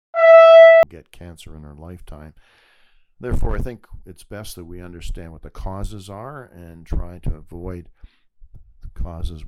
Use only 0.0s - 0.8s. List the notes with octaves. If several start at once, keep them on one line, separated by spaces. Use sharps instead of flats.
E5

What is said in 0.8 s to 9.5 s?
get cancer in our lifetime. Therefore, I think it's best that we understand what the causes are and try to avoid the causes